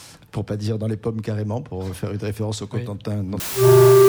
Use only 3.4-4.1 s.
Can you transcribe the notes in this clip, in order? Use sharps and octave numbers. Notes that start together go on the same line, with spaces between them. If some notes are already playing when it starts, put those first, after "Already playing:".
B2 G4